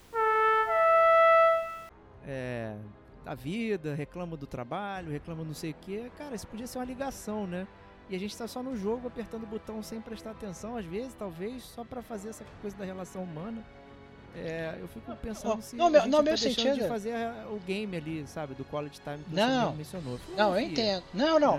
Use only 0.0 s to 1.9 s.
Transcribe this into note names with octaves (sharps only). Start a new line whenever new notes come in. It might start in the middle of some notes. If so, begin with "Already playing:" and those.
A4
E5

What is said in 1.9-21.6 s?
É, da vida, reclama do trabalho, reclama não sei o que. Cara, isso podia ser uma ligação, né? E a gente tá só no jogo apertando o botão sem prestar atenção, às vezes, talvez, só pra fazer essa coisa da relação humana. É, eu fico pensando Não, se a meu- no tá meu sentido- de fazer a- o game ali, sabe, do quality time que Não. você mencionou. Não, eu Filosofia. entendo. Não, não.